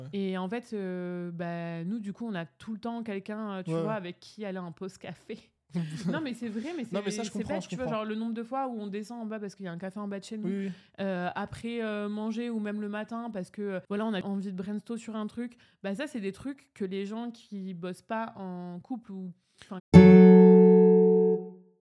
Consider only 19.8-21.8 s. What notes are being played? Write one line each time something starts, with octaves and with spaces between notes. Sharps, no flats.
F#3 A4